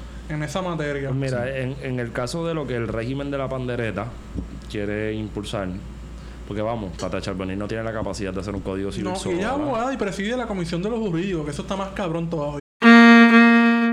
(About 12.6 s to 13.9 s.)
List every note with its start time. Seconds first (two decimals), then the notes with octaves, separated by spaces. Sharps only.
12.82 A#3
13.32 A#3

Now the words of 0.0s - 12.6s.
en esa materia. Pues mira, en, en el caso de lo que el régimen de la pandereta quiere impulsar, porque vamos, Tata Charbonnier no tiene la capacidad de hacer un código civil No, solo, ella abogada y preside la Comisión de los Jurídicos, que eso está más cabrón todavía.